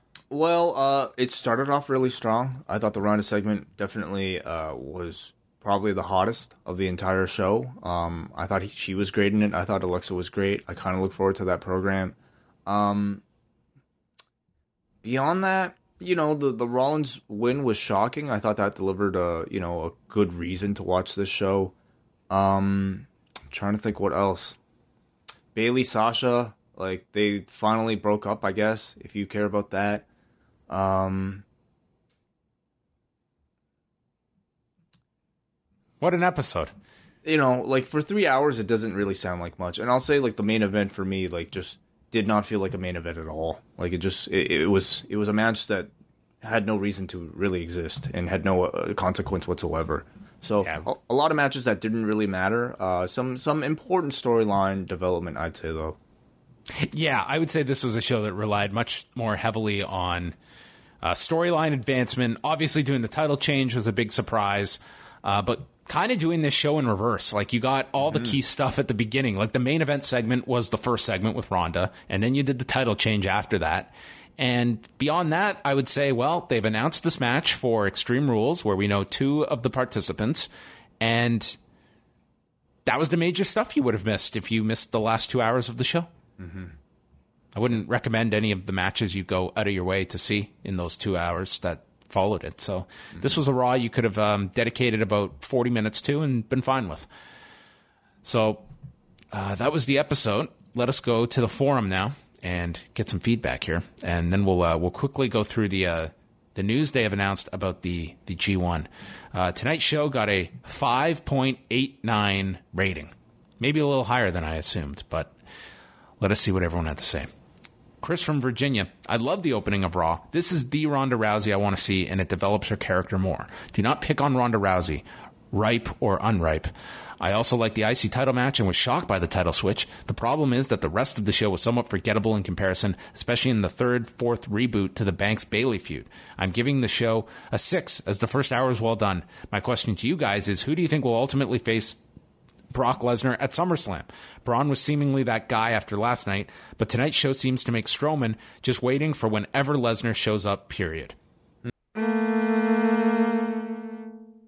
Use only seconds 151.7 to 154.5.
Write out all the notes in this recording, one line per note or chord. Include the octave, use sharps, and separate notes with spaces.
A3 A#3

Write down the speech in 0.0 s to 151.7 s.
Well, uh, it started off really strong. I thought the Ronda segment definitely uh, was probably the hottest of the entire show. Um, I thought he, she was great in it. I thought Alexa was great. I kind of look forward to that program. Um, beyond that, you know, the the Rollins win was shocking. I thought that delivered a you know a good reason to watch this show. Um, trying to think what else. Bayley Sasha, like they finally broke up. I guess if you care about that. Um, What an episode. you know, like for three hours, it doesn't really sound like much. And I'll say, like the main event for me, like just did not feel like a main event at all. Like it just, it, it was, it was a match that had no reason to really exist and had no uh, consequence whatsoever. So Yeah. a, a lot of matches that didn't really matter. Uh, some some important storyline development, I'd say though. Yeah, I would say this was a show that relied much more heavily on uh, storyline advancement. Obviously, doing the title change was a big surprise, uh, but kind of doing this show in reverse. Like you got all the mm-hmm. key stuff at the beginning. Like the main event segment was the first segment with Ronda, and then you did the title change after that. And beyond that, I would say, well, they've announced this match for Extreme Rules, where we know two of the participants, and that was the major stuff you would have missed if you missed the last two hours of the show. Mm-hmm. I wouldn't recommend any of the matches you go out of your way to see in those two hours that followed it. So this was a Raw you could have um, dedicated about 40 minutes to and been fine with. So uh, that was the episode. Let us go to the forum now and get some feedback here, and then we'll uh, we'll quickly go through the uh, the news they have announced about the the G1. Uh, tonight's show got a 5.89 rating, maybe a little higher than I assumed, but let us see what everyone had to say. Chris from Virginia. I love the opening of Raw. This is the Ronda Rousey I want to see, and it develops her character more. Do not pick on Ronda Rousey, ripe or unripe. I also like the IC title match and was shocked by the title switch. The problem is that the rest of the show was somewhat forgettable in comparison, especially in the third, fourth reboot to the Banks Bayley feud. I'm giving the show a six as the first hour is well done. My question to you guys is who do you think will ultimately face Brock Lesnar at SummerSlam. Braun was seemingly that guy after last night, but tonight's show seems to make Strowman just waiting for whenever Lesnar shows up, period.